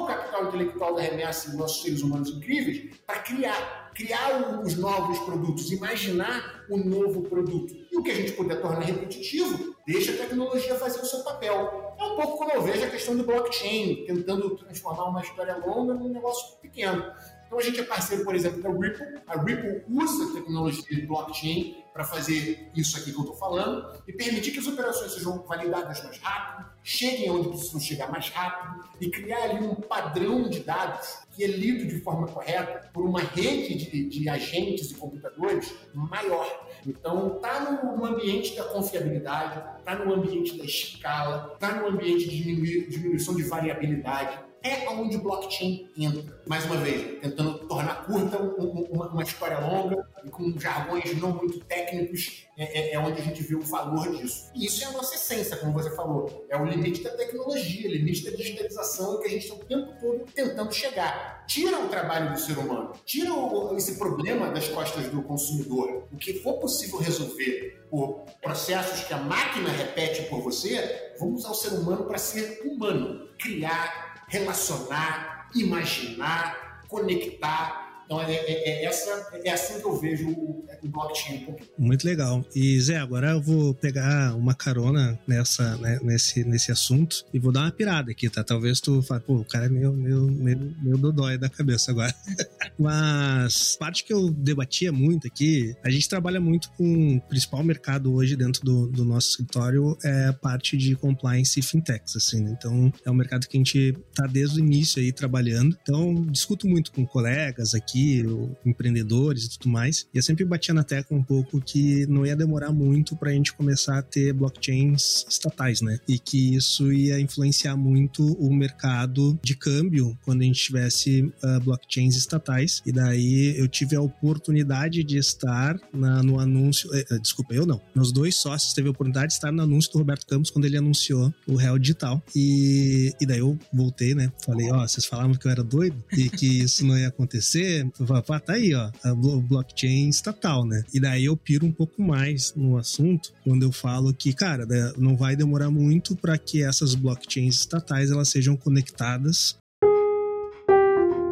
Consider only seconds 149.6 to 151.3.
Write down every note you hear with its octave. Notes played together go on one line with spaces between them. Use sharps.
G#4
G4
F4
F4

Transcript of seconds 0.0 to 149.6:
o capital intelectual da remessa dos nossos seres humanos incríveis para criar. Criar os novos produtos, imaginar o um novo produto. E o que a gente puder tornar repetitivo, deixa a tecnologia fazer o seu papel. É um pouco como eu vejo a questão do blockchain, tentando transformar uma história longa num negócio pequeno. Então a gente é parceiro, por exemplo, da Ripple. A Ripple usa a tecnologia de blockchain para fazer isso aqui que eu estou falando e permitir que as operações sejam validadas mais rápido, cheguem onde precisam chegar mais rápido e criar ali um padrão de dados que é lido de forma correta por uma rede de, de agentes e computadores maior. Então, está no, ambiente da confiabilidade, está no ambiente da escala, está no ambiente de diminuição de variabilidade, é onde o blockchain entra. Mais uma vez, tentando tornar curta uma, uma história longa e com jargões não muito técnicos, é, é, é, onde a gente vê o valor disso. E isso é a nossa essência, como você falou. É o limite da tecnologia, limite da digitalização que a gente está o tempo todo tentando chegar. Tira o trabalho do ser humano, tira o, esse problema das costas do consumidor. O que for possível resolver por processos que a máquina repete por você, vamos usar o ser humano para ser humano. Criar relacionar, imaginar, conectar então, é, é, é, essa, é assim que eu vejo o, o blockchain. Muito legal. E, Zé, agora eu vou pegar uma carona nessa, né, nesse, nesse assunto e vou dar uma pirada aqui, tá? Talvez tu fale, pô, o cara é meio, meio, meio, meio dodói da cabeça agora. Mas, parte que eu debatia muito aqui, a gente trabalha muito com o principal mercado hoje dentro do, do nosso escritório é a parte de compliance e fintechs, assim, né? Então, é um mercado que a gente tá desde o início aí trabalhando. Então, discuto muito com colegas aqui empreendedores e tudo mais. E eu sempre batia na tecla um pouco que não ia demorar muito para a gente começar a ter blockchains estatais, né? E que isso ia influenciar muito o mercado de câmbio quando a gente tivesse uh, blockchains estatais. E daí eu tive a oportunidade de estar na, no anúncio. Uh, desculpa, eu não. Meus dois sócios teve a oportunidade de estar no anúncio do Roberto Campos quando ele anunciou o Real Digital. E, e daí eu voltei, né? Falei, ó, oh, vocês falavam que eu era doido e que isso não ia acontecer tu fala, pá, tá aí, ó, a blockchain estatal, né? E daí eu piro um pouco mais no assunto quando eu falo que, cara, né, não vai demorar muito para que essas blockchains estatais elas sejam conectadas